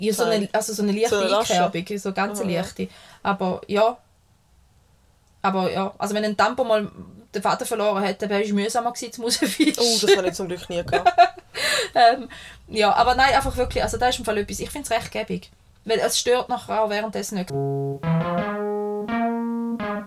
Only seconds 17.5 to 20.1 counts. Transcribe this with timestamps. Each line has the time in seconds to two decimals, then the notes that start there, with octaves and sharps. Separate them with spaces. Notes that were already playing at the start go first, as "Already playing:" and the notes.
Already playing: C#3
18.03 E3
18.21 F3
18.38 G#3
19.08 A#3
19.80 G#3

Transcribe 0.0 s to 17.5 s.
Ja, so eine, also so eine leichte So eine. Einkerbung, so ganz Aha, leichte. Aber ja. Aber ja, also wenn ein Tampo mal den Vater verloren hätte, wäre es mühsamer gewesen zu rausfischen. Oh, das habe ich zum Glück nie gehabt. ähm, ja, aber nein, einfach wirklich, also da ist im Fall etwas, ich finde es recht gäbig. Weil es stört nachher auch währenddessen nicht.